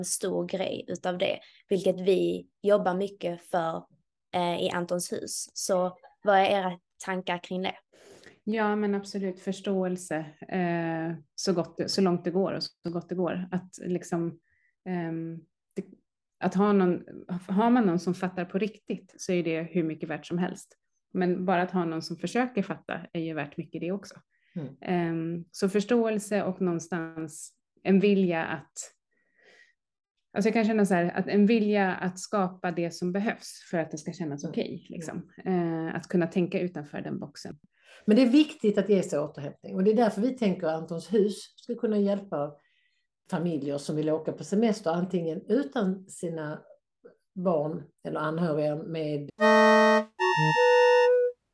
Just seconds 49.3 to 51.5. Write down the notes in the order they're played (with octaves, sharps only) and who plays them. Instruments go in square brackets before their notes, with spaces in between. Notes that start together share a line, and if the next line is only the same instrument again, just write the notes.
[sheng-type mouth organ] A3 D#5
[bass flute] F#4 [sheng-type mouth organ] A5 A#5
[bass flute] D#3
B4